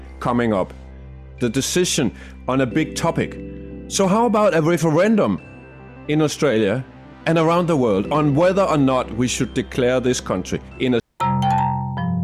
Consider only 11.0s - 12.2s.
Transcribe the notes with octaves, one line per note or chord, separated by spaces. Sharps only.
F2 C3 G3 A#5
G5
A5
A#5
G2 F3